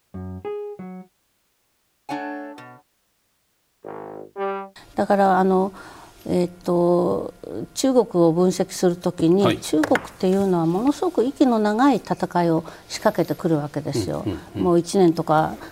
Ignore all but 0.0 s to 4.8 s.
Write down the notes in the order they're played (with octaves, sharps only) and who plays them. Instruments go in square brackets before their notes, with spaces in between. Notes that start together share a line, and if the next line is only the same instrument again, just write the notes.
[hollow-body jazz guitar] F#2
G#4
F#3
[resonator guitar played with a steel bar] A3 D4 C#5 F#5 G#5
B2
[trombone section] G#1
G3